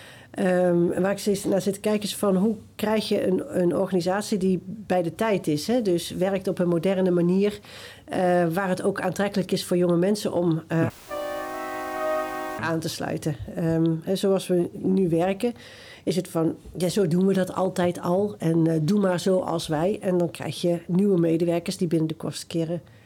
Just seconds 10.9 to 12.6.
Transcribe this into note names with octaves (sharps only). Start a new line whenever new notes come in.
C4 D#4 F#4 D5
E5
D#5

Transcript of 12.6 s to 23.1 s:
aan te sluiten. Um, hè, zoals we nu werken is het van, ja zo doen we dat altijd al en uh, doe maar zo als wij. En dan krijg je nieuwe medewerkers die binnen de kortste keren